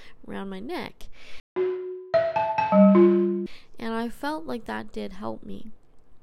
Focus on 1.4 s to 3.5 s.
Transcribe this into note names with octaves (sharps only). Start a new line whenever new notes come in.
F#4
E5
A5
A5
G3
F4